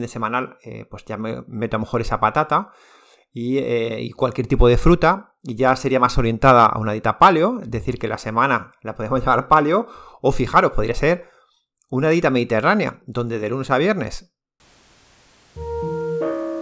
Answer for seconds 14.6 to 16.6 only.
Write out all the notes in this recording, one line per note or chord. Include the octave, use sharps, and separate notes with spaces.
D#2 A#4
E3
E4 C#5 D#5